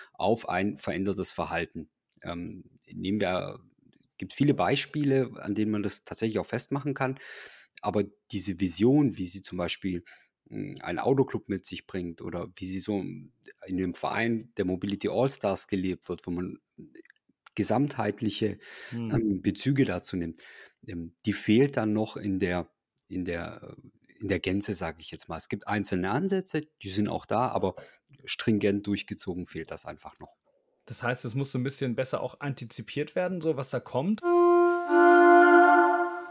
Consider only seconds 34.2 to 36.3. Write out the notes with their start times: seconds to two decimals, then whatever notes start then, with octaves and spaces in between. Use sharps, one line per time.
34.24 F4
34.88 D4 F4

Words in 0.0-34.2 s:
auf ein verändertes Verhalten. Ähm, nehmen wir, gibt viele Beispiele, an denen man das tatsächlich auch festmachen kann. Aber diese Vision, wie sie zum Beispiel hm, ein Autoclub mit sich bringt oder wie sie so in dem Verein der Mobility All-Stars gelebt wird, wo man gesamtheitliche hm. ähm, Bezüge dazu nimmt, ähm, die fehlt dann noch in der in der in der Gänze, sage ich jetzt mal. Es gibt einzelne Ansätze, die sind auch da, aber stringent durchgezogen fehlt das einfach noch. Das heißt, es muss so ein bisschen besser auch antizipiert werden, so was da kommt